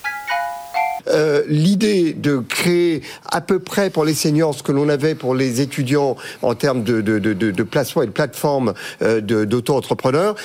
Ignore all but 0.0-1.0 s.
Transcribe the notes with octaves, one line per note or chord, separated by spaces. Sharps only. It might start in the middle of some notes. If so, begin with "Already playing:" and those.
G#5 F6 G#6 B6
F5 G#5 B5 F#6 A#6 C#7
F5 F#5 A5 C7 D7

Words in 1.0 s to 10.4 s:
Euh, L'idée de créer à peu près pour les seniors ce que l'on avait pour les étudiants en termes de, de, de, de placement et de plateforme euh, d'auto-entrepreneurs.